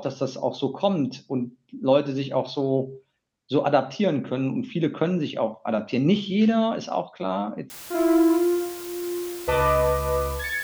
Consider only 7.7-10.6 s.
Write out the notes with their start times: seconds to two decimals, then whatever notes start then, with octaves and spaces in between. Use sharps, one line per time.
7.90 E4 F4
8.29 F4
9.47 C#2 B4 D#5 A5 D6
10.39 G#6 A6 C#7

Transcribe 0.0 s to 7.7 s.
dass das auch so kommt und Leute sich auch so so adaptieren können“, und viele können sich auch adaptieren. Nicht jeder, ist auch klar.